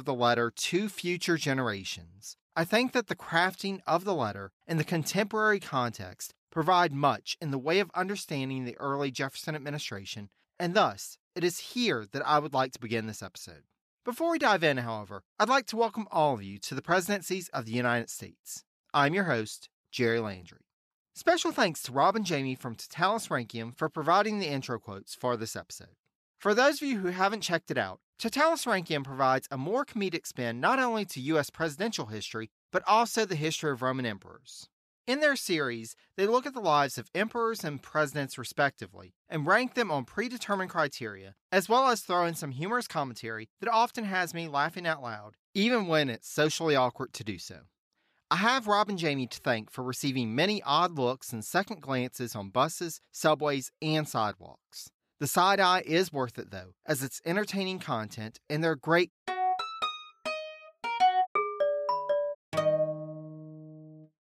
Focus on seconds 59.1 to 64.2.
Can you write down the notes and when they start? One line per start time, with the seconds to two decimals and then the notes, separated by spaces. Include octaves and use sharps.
59.28 F#4
59.59 E6
59.82 D#6
60.25 D#5
60.84 A#4
61.00 F#4
61.35 G#4
61.60 D5
61.89 B5
62.09 D5
62.53 D#3 D#5